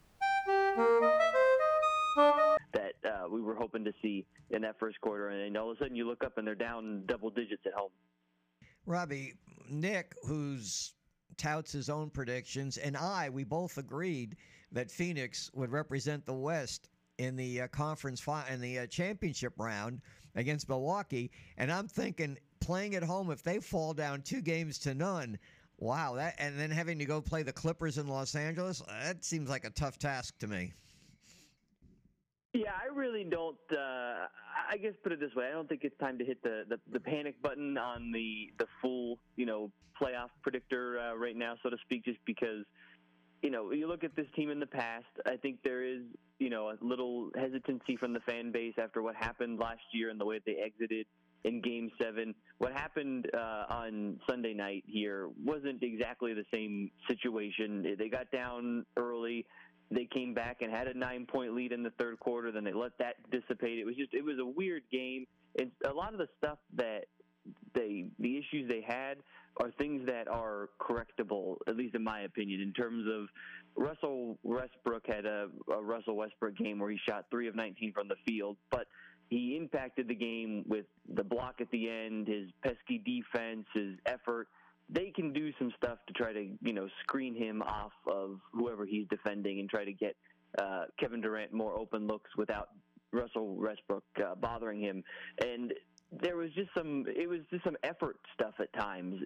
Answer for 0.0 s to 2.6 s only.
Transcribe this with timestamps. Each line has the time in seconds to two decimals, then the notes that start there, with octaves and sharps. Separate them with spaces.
0.22 G5
0.47 G4
0.77 A#3
1.02 D#5
1.19 E5
1.34 C5
1.59 D#5
1.82 D#6
2.17 D4
2.37 D#5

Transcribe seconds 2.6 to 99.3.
that uh, we were hoping to see in that first quarter. And all of a sudden, you look up and they're down double digits at home. Robbie, Nick, who's touts his own predictions, and I, we both agreed that Phoenix would represent the West in the uh, conference fi- in the uh, championship round against Milwaukee. And I'm thinking, playing at home, if they fall down two games to none, wow, that and then having to go play the Clippers in Los Angeles, that seems like a tough task to me. Yeah, I really don't. Uh, I guess put it this way: I don't think it's time to hit the, the, the panic button on the the full you know playoff predictor uh, right now, so to speak, just because you know you look at this team in the past. I think there is you know a little hesitancy from the fan base after what happened last year and the way they exited in Game Seven. What happened uh, on Sunday night here wasn't exactly the same situation. They got down early they came back and had a nine point lead in the third quarter. Then they let that dissipate. It was just it was a weird game. And a lot of the stuff that they the issues they had are things that are correctable, at least in my opinion, in terms of Russell Westbrook had a, a Russell Westbrook game where he shot three of 19 from the field, but he impacted the game with the block at the end, his pesky defense, his effort they can do some stuff to try to you know screen him off of whoever he's defending and try to get uh, Kevin Durant more open looks without Russell Westbrook uh, bothering him. And there was just some it was just some effort stuff at times.